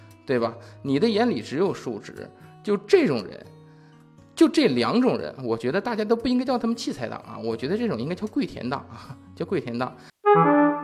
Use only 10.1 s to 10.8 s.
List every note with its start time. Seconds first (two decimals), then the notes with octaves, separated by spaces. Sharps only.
10.26 G#4
10.35 E3
10.44 D4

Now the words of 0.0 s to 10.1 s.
对吧？你的眼里只有数值，就这种人，就这两种人，我觉得大家都不应该叫他们器材党啊，我觉得这种应该叫跪田党啊，叫跪田党。